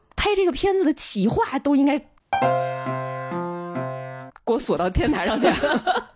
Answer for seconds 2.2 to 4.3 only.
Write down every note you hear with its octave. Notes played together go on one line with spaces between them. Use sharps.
G5
C3 C5 F5
C3
F3
C3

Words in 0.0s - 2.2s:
拍这个片子的企划都应该给